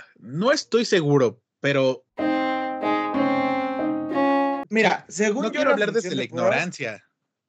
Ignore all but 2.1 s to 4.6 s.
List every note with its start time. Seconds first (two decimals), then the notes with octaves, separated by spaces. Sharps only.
2.18 C4 D#4
2.82 G#3 D#4
3.14 C4 C#4
3.79 D#4
4.10 C#4 F4